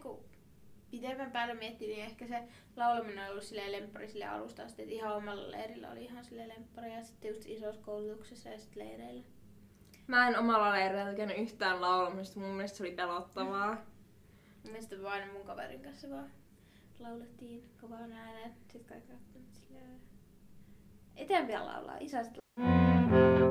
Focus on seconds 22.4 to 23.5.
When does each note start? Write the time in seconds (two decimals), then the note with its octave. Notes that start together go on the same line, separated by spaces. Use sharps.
22.59 F2 F3 B3
23.07 F2 A2 C3